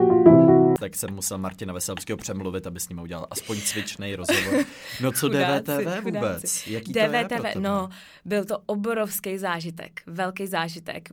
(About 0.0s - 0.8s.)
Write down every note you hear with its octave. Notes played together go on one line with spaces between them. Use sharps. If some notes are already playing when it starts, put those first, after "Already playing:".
Already playing: A#2 F3 F#4 G4
F4
C3 E3 E4
F#4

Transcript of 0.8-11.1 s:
tak jsem musel Martina Veselského přemluvit, aby s ním udělal aspoň cvičný rozhovor. No co chudáci, DVTV vůbec? Chudáci. Jaký DVTV, to je no, byl to obrovský zážitek, velký zážitek.